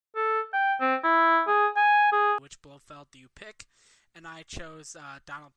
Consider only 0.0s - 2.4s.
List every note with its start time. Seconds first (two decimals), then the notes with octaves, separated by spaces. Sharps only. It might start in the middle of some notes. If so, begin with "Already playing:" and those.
0.16 A4
0.53 G5
0.81 C4
1.04 E4
1.47 G#4
1.76 G#5
2.12 G#4